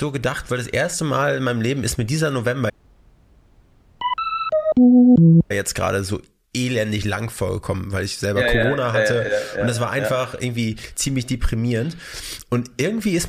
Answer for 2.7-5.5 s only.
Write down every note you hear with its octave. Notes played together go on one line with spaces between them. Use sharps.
B5
E6
D#5
B3
E3